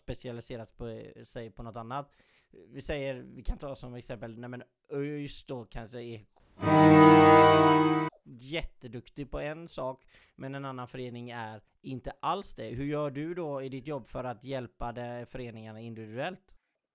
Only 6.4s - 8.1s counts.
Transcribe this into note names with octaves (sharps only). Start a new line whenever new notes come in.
G2 D#3 D#4 E4 F#5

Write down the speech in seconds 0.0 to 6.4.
specialiserat på, sig på något annat. Vi säger, vi kan ta som exempel, nej men ÖIS då kanske är